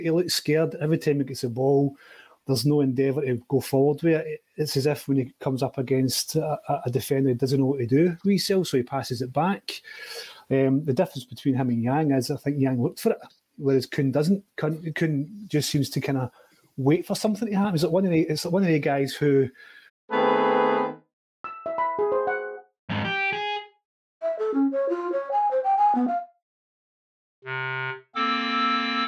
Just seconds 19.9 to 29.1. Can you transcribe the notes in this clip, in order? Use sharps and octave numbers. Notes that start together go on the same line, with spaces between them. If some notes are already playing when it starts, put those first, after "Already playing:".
D#3 A3 B3 C4 G#4 B4
E6
E5
B5
G#4
C5
F#5
F2 G#2
G4
G#4
E5
A4
C#4
C#5
F4
C#5
G#5
C5
G5
G#5
B3
F5
C3
A#3 C4 A4 D6 E6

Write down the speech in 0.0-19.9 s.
He looks scared every time he gets the ball. There's no endeavour to go forward with it. It's as if when he comes up against a, a defender, he doesn't know what to do. Resell, so he passes it back. Um, the difference between him and Yang is I think Yang looked for it, whereas Kuhn doesn't. Kuhn, Kuhn just seems to kind of wait for something to happen. It's one of the it's one of the guys who